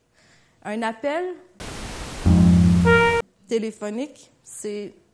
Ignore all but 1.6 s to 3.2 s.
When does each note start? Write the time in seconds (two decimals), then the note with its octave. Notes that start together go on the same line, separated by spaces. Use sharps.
2.26 F2 G#2
2.86 A#4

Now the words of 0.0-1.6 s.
Un appel